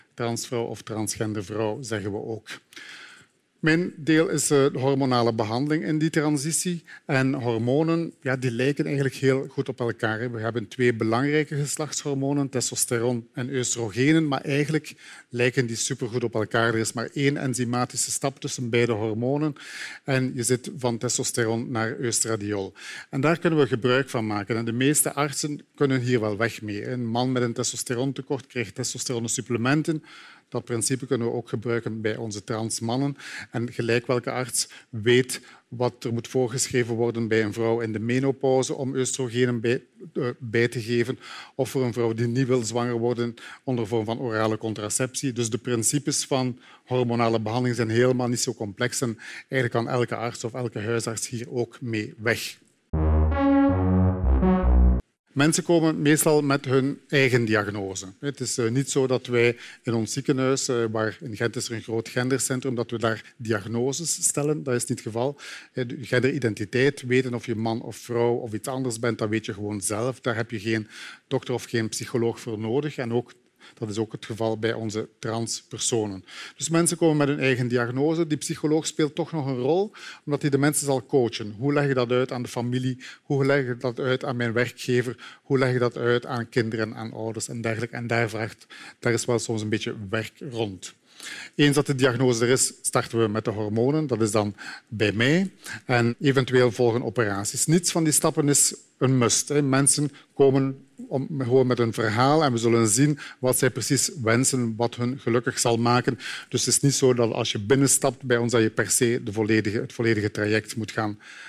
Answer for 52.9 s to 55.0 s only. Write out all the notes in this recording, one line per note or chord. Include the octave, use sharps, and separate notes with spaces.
D#2
C#4
F#2
C2
F#3
B1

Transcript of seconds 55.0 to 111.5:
Mensen komen meestal met hun eigen diagnose. Het is eh, niet zo dat wij in ons ziekenhuis, eh, waar in Gent is er een groot gendercentrum, dat we daar diagnoses stellen. Dat is niet het geval. Eh, genderidentiteit, weten of je man of vrouw of iets anders bent, dat weet je gewoon zelf. Daar heb je geen dokter of geen psycholoog voor nodig. En ook dat is ook het geval bij onze transpersonen. Dus mensen komen met hun eigen diagnose. Die psycholoog speelt toch nog een rol, omdat hij de mensen zal coachen. Hoe leg je dat uit aan de familie? Hoe leg je dat uit aan mijn werkgever? Hoe leg je dat uit aan kinderen, aan ouders en dergelijke? En daar, vraagt, daar is wel soms een beetje werk rond. Eens dat de diagnose er is, starten we met de hormonen. Dat is dan bij mij. En eventueel volgen operaties. Niets van die stappen is een must. Mensen komen om, gewoon met een verhaal en we zullen zien wat zij precies wensen, wat hun gelukkig zal maken. Dus het is niet zo dat als je binnenstapt bij ons dat je per se de volledige, het volledige traject moet gaan